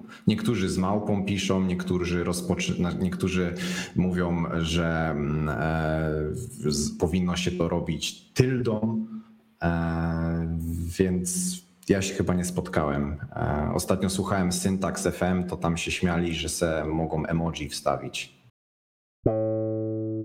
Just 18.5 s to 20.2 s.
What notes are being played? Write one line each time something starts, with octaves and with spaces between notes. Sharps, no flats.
A2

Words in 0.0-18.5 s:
Niektórzy z małpą piszą, niektórzy, rozpoczy... niektórzy mówią, że mm, e, powinno się to robić tyldą, e, więc Ja się chyba nie spotkałem. E, ostatnio słuchałem Syntax FM, to tam się śmiali, że se mogą emoji wstawić.